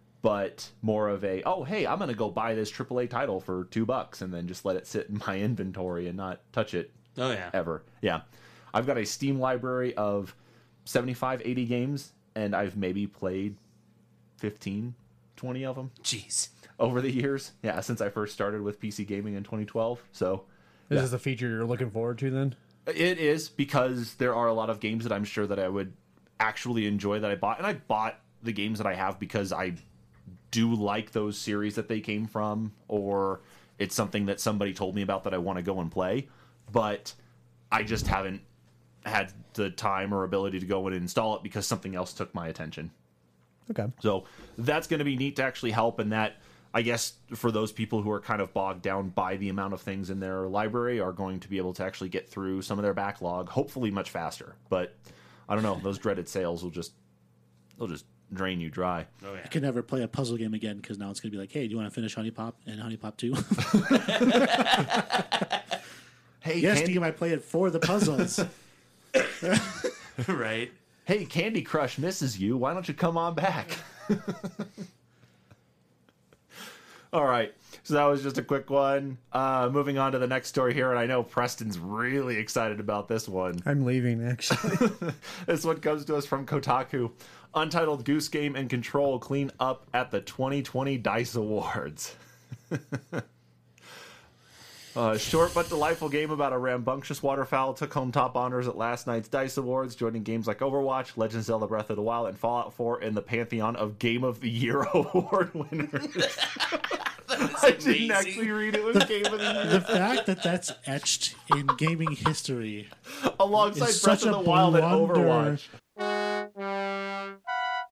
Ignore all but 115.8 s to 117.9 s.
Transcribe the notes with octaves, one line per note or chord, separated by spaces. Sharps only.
G#3 F#4
G3
F5 F#5 B5